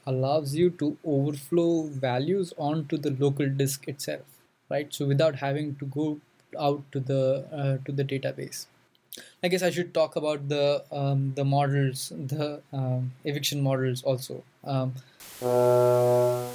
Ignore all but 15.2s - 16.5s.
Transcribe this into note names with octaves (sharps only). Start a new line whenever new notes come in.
B2